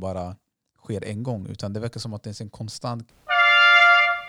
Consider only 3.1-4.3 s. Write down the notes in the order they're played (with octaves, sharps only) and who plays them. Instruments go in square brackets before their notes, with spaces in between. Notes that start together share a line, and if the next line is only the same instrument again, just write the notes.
[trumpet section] D5 F5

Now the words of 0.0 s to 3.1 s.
bara sker en gång, utan det verkar som att det är en konstant